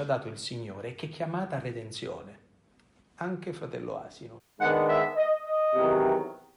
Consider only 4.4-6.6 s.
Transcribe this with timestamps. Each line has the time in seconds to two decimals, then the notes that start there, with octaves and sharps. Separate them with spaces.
4.59 G#2 D#3 G#3 B3 D4 F#5
4.88 E5
5.16 D#5
5.45 D#5
5.74 E2 C3 D#3 F#3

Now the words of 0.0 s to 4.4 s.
dato il Signore e che è chiamata redenzione anche fratello asino,